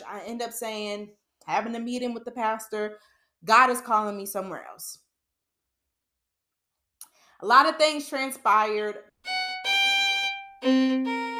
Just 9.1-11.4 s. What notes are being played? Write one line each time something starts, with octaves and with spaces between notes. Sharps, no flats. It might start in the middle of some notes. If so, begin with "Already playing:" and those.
F#5
G5
C4
A#4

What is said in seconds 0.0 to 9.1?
I end up saying, having a meeting with the pastor. God is calling me somewhere else. A lot of things transpired.